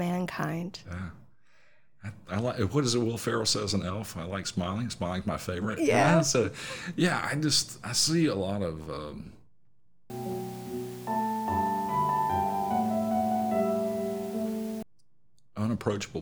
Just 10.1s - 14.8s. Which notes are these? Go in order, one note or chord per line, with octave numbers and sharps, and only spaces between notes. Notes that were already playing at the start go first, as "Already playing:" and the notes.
Already playing: B2 A3 G5
F#3
B2
A3 A5
G2 A5
D3 B5
A5
G2 G5
G5
A2 F#5
E5
A2 F#5
F#5
G3 E5
G3
A3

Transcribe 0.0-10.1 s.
mankind. Yeah. I like what is it? Will Ferrell says in Elf. I like smiling. Smiling's my favorite. Yeah. So, yeah, I just I see a lot of um,